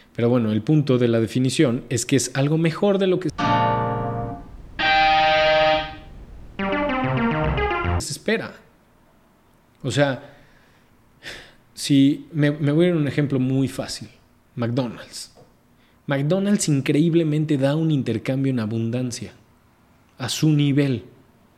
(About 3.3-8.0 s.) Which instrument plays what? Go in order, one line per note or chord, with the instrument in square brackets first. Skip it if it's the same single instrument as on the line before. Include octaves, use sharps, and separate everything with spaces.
[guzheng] F2 A#2 C#3 G#3 A#3 D4
[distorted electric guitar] D#4 G5
[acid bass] G3
D4
C4
C3
A#3
D#3
C2
G#4
F4
F2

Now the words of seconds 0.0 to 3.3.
Pero bueno, el punto de la definición es que es algo mejor de lo que